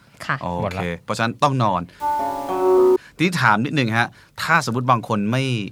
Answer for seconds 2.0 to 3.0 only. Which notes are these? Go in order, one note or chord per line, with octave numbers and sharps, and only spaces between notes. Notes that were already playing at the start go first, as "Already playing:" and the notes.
Already playing: D4
C#3
F#3
B3